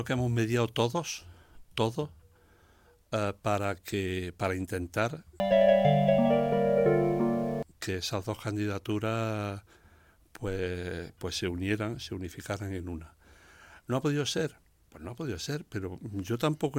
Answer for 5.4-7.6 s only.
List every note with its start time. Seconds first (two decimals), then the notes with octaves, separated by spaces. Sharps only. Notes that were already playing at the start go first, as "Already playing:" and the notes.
Already playing: G3 D5 F5 G5
5.51 G3 C#5 E5
5.61 D5
5.68 C#5 E5
5.85 D3 D5 F5
6.07 C#5 E5
6.18 A#3
6.25 E5
6.30 A#4 D5
6.52 G3 A#4 D5
6.77 A#4
6.86 D3 F4 A4
7.19 A#3 F4